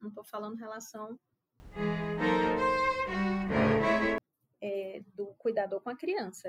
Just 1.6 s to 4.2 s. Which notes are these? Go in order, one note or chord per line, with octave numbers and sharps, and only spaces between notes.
E3 G#3 G#4
F#3 A#3 D#4 A4 A#4 C5
C5
G3 F#4
D2 A2 C#3 A3 A#4
G#3 A3 C4 E4 C#5 E5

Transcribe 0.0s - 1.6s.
Não estou falando relação